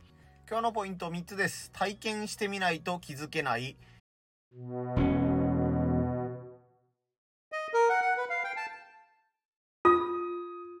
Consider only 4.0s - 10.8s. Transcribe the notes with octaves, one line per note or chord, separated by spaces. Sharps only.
B2
E1 C4 C#4
D#5
A#4
F#5
F#5
B4
F5
G5
A5
F4 D#6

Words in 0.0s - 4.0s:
今日のポイント3つです。体験してみないと気づけない。